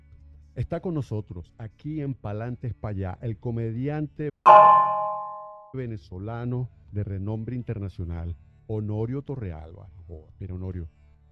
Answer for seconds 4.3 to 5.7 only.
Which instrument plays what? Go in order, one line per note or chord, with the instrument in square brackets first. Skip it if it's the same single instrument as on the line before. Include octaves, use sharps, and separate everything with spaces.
[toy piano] D#5 G#5 A5 C6 C#6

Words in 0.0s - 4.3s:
Está con nosotros, aquí en Palantes allá, el comediante